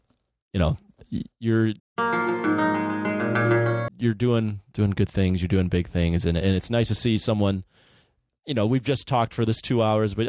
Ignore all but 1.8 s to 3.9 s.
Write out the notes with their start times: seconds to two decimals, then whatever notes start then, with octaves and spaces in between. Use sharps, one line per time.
1.98 A#3
2.13 F3
2.28 F3
2.44 G#2
2.58 D#4
2.74 G#3
2.90 G#3
3.05 G#3
3.20 A#2
3.35 A#2
3.51 A#2
3.66 C#4